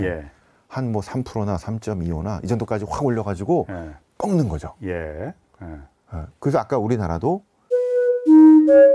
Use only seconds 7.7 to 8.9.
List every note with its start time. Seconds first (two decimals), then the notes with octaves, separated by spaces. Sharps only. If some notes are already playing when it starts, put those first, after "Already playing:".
7.71 B4
8.27 D#4
8.67 C#5